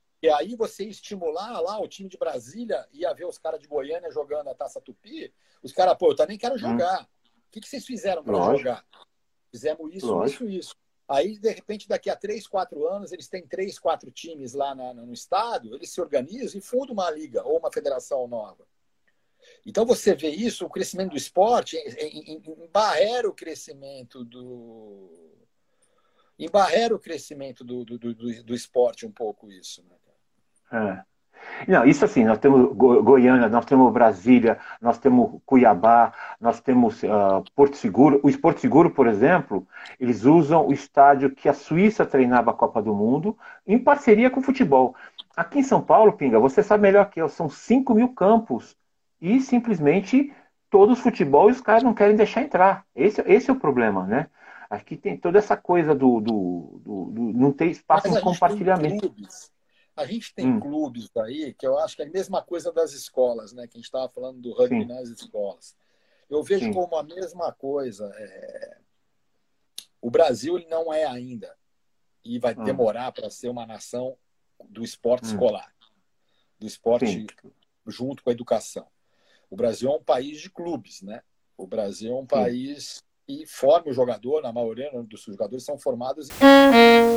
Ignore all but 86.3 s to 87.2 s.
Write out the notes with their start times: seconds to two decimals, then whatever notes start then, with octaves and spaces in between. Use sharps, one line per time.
86.42 C#4
86.72 A#3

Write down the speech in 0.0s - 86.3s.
E aí você estimular lá o time de Brasília ia ver os caras de Goiânia jogando a Taça Tupi, os caras, pô, eu também quero hum. jogar. Hum. O que, que vocês fizeram para jogar? Fizemos isso, Lógico. isso, isso. Aí, de repente, daqui a três, quatro anos, eles têm três, quatro times lá na, no estado, eles se organizam e fundam uma liga ou uma federação nova. Então, você vê isso, o crescimento do esporte, embarrera o crescimento do. Embarrera o crescimento do, do, do, do esporte um pouco isso. Né? É. Não, isso assim, nós temos Goiânia, nós temos Brasília, nós temos Cuiabá, nós temos uh, Porto Seguro. O Porto Seguro, por exemplo, eles usam o estádio que a Suíça treinava a Copa do Mundo em parceria com o futebol. Aqui em São Paulo, Pinga, você sabe melhor que eu, são 5 mil campos e simplesmente todos futebol e os caras não querem deixar entrar. Esse, esse é o problema, né? Aqui tem toda essa coisa do, do, do, do não ter espaço de compartilhamento. A gente tem hum. clubes aí que eu acho que é a mesma coisa das escolas, né? Que a gente estava falando do rugby Sim. nas escolas. Eu vejo Sim. como a mesma coisa. É... O Brasil ele não é ainda e vai hum. demorar para ser uma nação do esporte hum. escolar, do esporte Sim. junto com a educação. O Brasil é um país de clubes, né? O Brasil é um país que forma o jogador, na maioria dos jogadores são formados